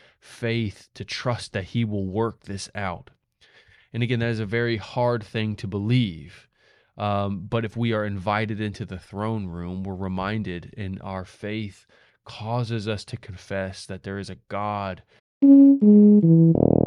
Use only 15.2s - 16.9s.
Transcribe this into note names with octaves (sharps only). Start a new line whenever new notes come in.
C#4
G#3
E3
D#1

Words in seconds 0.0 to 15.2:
faith to trust that He will work this out. And again, that is a very hard thing to believe. Um, but if we are invited into the throne room, we're reminded in our faith causes us to confess that there is a God,